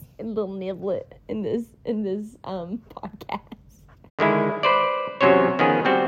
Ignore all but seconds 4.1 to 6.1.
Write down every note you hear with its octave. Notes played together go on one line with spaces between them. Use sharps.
D3 D#3 G#3 E4
B4 C5 D5
E2 C3 F#3 C#4 C5 C#5
D#3 F3 B3 C#4 G#4
G3 B3 C4 F#4